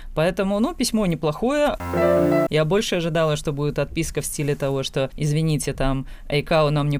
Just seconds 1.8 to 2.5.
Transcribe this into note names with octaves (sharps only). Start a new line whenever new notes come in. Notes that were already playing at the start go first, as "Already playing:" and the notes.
Already playing: F2
F3 E5
D5
D3
E5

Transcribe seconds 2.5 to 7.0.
Я больше ожидала, что будет отписка в стиле того, что, извините, там, ICAO нам не